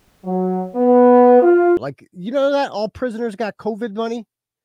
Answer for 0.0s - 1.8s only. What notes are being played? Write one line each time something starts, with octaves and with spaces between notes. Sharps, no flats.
F#3
B3
F4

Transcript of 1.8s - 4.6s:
Like, you know that all prisoners got COVID money?